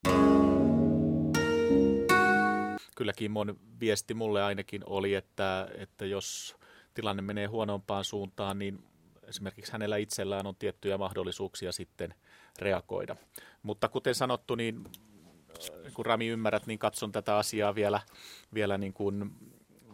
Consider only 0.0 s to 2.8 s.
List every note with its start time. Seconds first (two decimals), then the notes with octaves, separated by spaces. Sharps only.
0.05 C#2 F#2 G#3
0.58 D#2
1.34 A#4
1.69 C#2
2.09 G#2 F#4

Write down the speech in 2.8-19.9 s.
kylläkin mon viesti mulle ainakin oli, että, että jos tilanne menee huonompaan suuntaan, niin esimerkiksi hänellä itsellään on tiettyjä mahdollisuuksia sitten reagoida. Mutta kuten sanottu, niin kun Rami ymmärrät, niin katson tätä asiaa vielä, vielä niin kuin